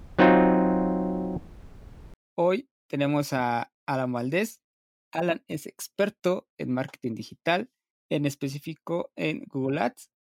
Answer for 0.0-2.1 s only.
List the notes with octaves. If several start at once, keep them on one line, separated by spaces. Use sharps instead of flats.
F#3 C4 D#4 F4